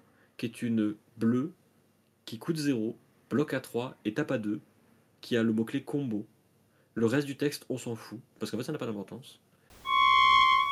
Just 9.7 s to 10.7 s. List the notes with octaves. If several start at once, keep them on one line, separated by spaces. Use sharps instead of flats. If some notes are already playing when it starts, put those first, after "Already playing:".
C6 C#6